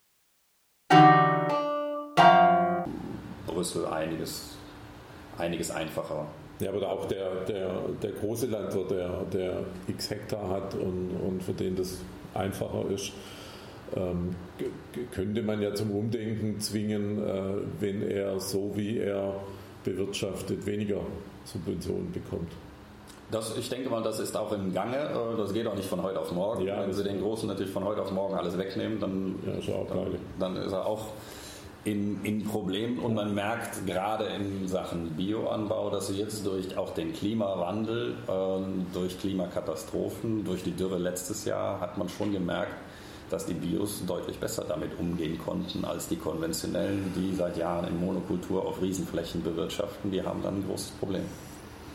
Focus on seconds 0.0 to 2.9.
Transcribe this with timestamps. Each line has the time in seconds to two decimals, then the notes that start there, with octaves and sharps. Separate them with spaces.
0.90 D3 E3 D#4 F#4 G4
1.49 D4
2.17 F#2 F3 F5 G5 A#5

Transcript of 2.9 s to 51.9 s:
Brüssel einiges, einiges einfacher ja, aber auch der, der, der große Landwirt, der, der x Hektar hat und, und für den das einfacher ist, ähm, könnte man ja zum Umdenken zwingen, äh, wenn er so wie er bewirtschaftet weniger Subventionen bekommt. Das, ich denke mal, das ist auch im Gange. Äh, das geht auch nicht von heute auf morgen. Ja, Wenn Sie den Großen natürlich von heute auf morgen alles wegnehmen, dann, ja, ist, dann, dann ist er auch in, in Problemen und man merkt gerade in Sachen Bioanbau, dass sie jetzt durch auch den Klimawandel, äh, durch Klimakatastrophen, durch die Dürre letztes Jahr hat man schon gemerkt, dass die Bios deutlich besser damit umgehen konnten als die konventionellen, die seit Jahren in Monokultur auf Riesenflächen bewirtschaften. Die haben dann ein großes Problem.